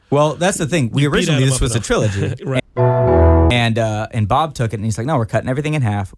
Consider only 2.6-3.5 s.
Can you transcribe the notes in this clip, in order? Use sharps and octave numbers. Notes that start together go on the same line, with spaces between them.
B2 F#4 B4 E5 A5
E2 B4 E5 G#5 B5